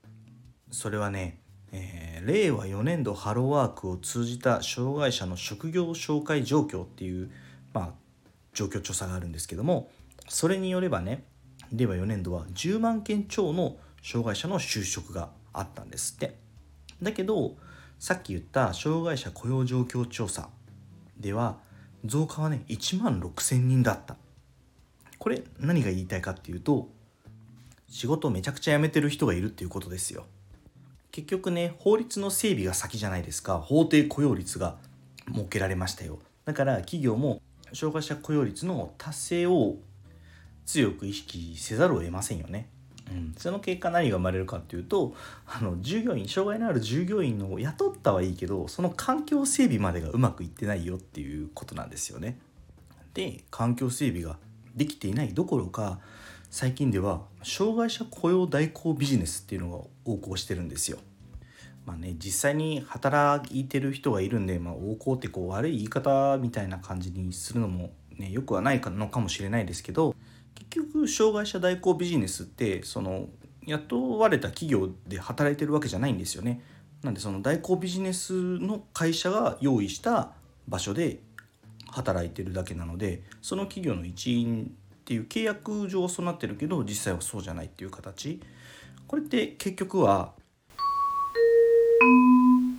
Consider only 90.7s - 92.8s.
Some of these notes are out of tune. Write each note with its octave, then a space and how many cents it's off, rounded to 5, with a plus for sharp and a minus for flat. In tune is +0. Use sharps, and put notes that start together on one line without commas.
C#6 +15
A#4 -10
B3 +30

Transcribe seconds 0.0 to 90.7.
それはね、えー、令和4年度ハローワークを通じた障害者の職業紹介状況っていう、まあ、状況調査があるんですけどもそれによればね 令和4年度は10万件超の障害者の就職があったんですって。だけどさっき言った障害者雇用状況調査では 増加はね1万6,000人だった。これ何が言いたいかっていうと仕事をめちゃくちゃ辞めてる人がいるっていうことですよ。結局ね法律の整備が先じゃないですか。法定雇用率が設けられましたよ。だから企業も障害者雇用率の達成を強く意識せざるを得ませんよね。うん、その結果何が生まれるかっていうとあの従業員障害のある従業員の雇ったはいいけどその環境整備までがうまくいってないよっていうことなんですよね。で環境整備ができていないどころか最近では障害者雇用代行ビジネスっていうのが横行してるんですよ。まあね実際に働いてる人がいるんで、まあ、横行ってこう悪い言い方みたいな感じにするのもねよくはないのかもしれないですけど結局障害者代行ビジネスってその雇われた企業で働いてるわけじゃないんですよね。なんでその代行ビジネスの会社が用意した場所で働いてるだけなのでその企業の一員っていう契約上はそうなってるけど実際はそうじゃないっていう形これって結局は